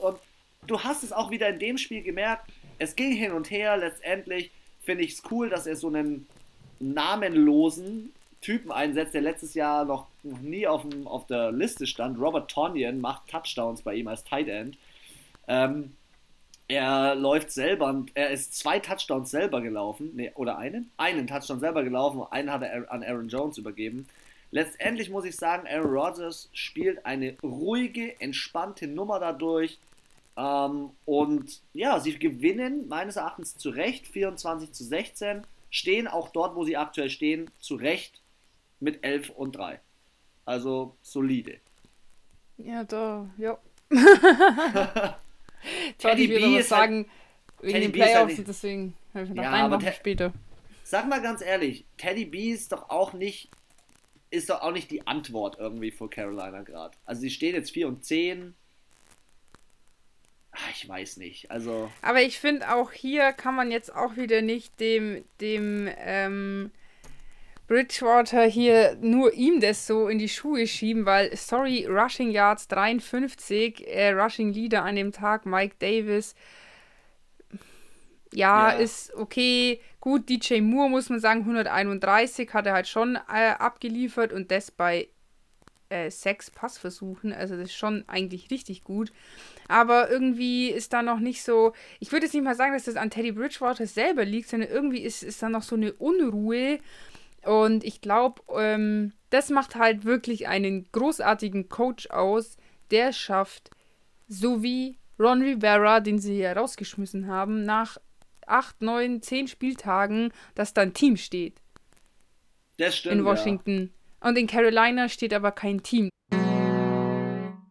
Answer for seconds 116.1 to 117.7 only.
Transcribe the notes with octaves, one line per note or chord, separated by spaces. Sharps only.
B2 F#3 G#3